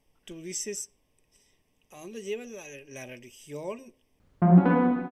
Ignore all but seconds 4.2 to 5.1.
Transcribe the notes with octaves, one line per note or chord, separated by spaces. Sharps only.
F3
F#3
C#4
B3